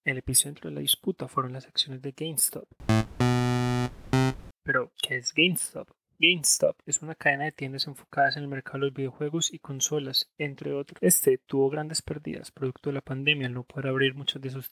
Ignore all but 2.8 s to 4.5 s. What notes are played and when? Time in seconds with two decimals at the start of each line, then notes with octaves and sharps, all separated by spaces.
2.89 A2
3.20 B2
4.13 C3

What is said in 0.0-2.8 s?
El epicentro de la disputa fueron las acciones de GameStop.